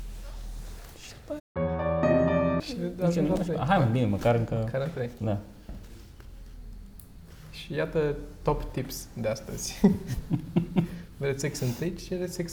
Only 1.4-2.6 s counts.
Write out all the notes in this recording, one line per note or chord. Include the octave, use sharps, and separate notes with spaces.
E2 C#5
D5
C3 F3 D#5
D5